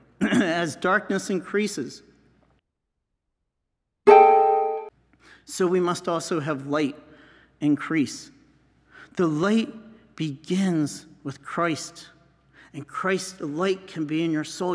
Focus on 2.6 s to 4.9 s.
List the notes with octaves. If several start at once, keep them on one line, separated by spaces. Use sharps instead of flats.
G#4 A4 D#5 G5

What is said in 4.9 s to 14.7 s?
so we must also have light increase. The light begins with Christ, and Christ's light can be in your soul.